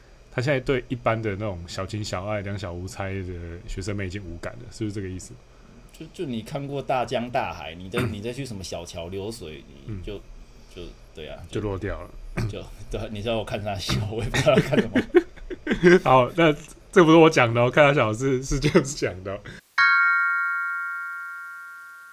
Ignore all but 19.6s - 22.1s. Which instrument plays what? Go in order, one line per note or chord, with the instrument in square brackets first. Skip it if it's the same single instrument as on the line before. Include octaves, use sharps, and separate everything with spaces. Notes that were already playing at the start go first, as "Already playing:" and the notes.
[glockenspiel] C#6 F6 G6 G#6 A#6 C#7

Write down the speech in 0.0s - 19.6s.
他现在对一般的那种小情小爱、两小无猜的学生妹已经无感了，是不是这个意思？就就你看过大江大海，你再你再去什么小桥流水，你就、 嗯、就对啊，就，就落掉了。就对，你知道我看他笑，我也不知道他看什么。好，那这不是我讲的哦，看他笑是是这样子讲的。